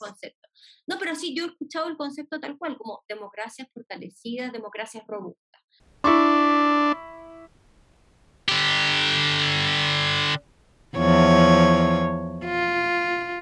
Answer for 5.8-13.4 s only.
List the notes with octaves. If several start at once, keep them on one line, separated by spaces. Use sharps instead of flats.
D4 E4 C#6 D6
D3 G4
E2 F3 C#5
F4